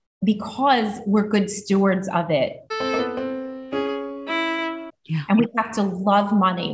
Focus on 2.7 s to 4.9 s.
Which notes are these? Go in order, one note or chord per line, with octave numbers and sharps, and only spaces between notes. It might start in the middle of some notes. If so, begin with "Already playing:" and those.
Already playing: A4
C4
A#3
B3
C4
C#4 G#4
E4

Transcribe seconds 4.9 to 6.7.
Yeah. And we have to love money.